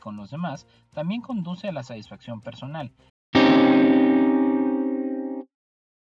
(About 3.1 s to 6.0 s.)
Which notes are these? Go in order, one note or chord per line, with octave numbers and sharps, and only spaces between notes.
C4 C#4 D#4 G4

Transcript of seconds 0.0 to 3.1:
con los demás también conduce a la satisfacción personal,